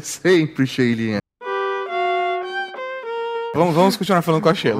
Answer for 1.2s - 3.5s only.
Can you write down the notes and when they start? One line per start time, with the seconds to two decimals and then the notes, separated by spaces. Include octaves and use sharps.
1.43 G4 B4
1.89 F#4 F5
2.44 G5
2.77 C5
3.06 A#4